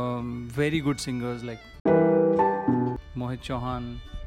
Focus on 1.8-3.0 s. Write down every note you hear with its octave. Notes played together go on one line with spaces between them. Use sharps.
E3 G3 G4 A#4 B4
G4 A5
B2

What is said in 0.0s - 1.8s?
very good singers like